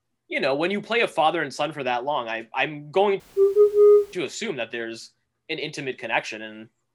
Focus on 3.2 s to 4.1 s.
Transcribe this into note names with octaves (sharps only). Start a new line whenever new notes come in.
G4
G#4
G#4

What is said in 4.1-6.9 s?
to assume that there's an intimate connection. And